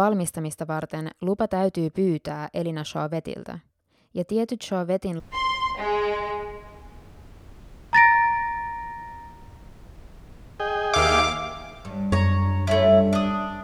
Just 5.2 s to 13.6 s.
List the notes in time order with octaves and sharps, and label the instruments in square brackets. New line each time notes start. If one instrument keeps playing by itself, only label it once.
[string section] C6
G#3
[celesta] A#5 A6 A#6 D7
[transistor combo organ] G#4 D#5 G5
[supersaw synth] D#2 F5 [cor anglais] E5 [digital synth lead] D6
[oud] G2
[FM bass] F#2 [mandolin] C#5 A#5
[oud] G2 C#4 F4 [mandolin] A3 E4
[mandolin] D4 D#6